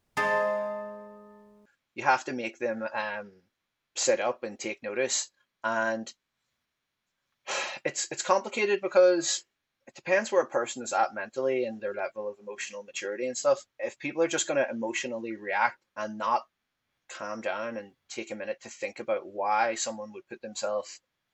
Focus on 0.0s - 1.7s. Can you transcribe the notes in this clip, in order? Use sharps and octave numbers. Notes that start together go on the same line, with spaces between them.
G#3 G#4 C5 A5 D#6 A6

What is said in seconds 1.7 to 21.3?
you have to make them um, sit up and take notice. And it's it's complicated because it depends where a person is at mentally and their level of emotional maturity and stuff. If people are just going to emotionally react and not calm down and take a minute to think about why someone would put themselves